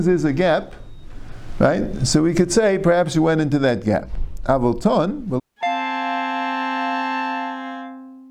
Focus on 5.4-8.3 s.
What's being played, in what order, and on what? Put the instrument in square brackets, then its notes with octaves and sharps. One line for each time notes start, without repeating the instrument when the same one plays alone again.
[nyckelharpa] C4 G#5 [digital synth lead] F5 [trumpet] A5